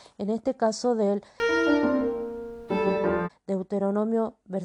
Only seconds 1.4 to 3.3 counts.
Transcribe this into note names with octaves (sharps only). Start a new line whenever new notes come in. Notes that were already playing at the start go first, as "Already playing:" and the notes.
Already playing: A#4
E4
D4
C4
A#3
G3 A4
G3
F3